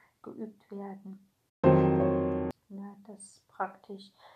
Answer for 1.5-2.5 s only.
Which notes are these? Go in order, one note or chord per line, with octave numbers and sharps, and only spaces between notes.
F2 D#3 F#3 C5
C#5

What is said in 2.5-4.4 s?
Ne, das praktisch